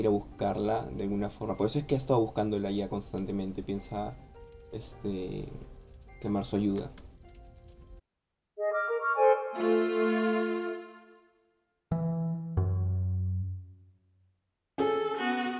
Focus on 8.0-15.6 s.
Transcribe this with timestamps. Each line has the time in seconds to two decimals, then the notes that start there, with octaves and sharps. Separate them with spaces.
8.57 G#4 D#5
8.72 D6 F6
8.88 A#4
9.00 C#6 F6
9.16 A4 C5 D5 G#5
9.55 A3 F4
11.92 E3
12.57 F#2
14.78 C#4 G#4 A4
15.18 B3 F#4